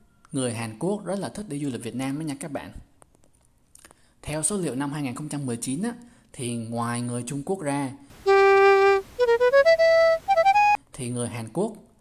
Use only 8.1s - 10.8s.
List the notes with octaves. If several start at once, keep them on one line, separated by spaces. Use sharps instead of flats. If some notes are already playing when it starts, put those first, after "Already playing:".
G4
B4
A#4
B4
C#5
E5
E5
G5
E5
G5
G#5